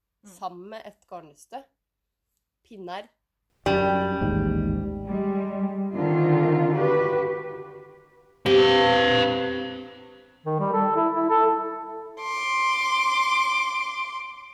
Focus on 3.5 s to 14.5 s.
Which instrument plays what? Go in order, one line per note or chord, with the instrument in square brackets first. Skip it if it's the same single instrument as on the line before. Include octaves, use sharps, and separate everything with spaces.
[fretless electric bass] F#2 [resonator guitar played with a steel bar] G3
[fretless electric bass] A1 D#2 G#2
[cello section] G3 G#3
D3 D#3 C4 F4
F#4 G4 B4
[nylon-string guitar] B3 C4 G4 [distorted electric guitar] B4 F5
[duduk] D#3
G3
A4
E4
E4
A4
[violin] C6 D6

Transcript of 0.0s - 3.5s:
sammen med et garnnøste, pinner